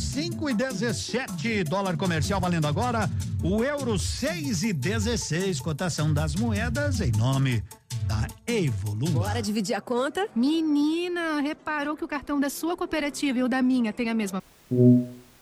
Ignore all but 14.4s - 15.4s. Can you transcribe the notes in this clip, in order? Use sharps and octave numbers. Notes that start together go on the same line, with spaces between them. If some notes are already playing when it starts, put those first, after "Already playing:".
B2